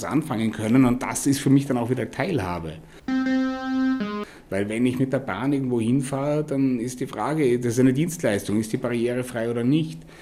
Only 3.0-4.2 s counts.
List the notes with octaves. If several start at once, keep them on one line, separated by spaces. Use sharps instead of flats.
C4
C4
G#3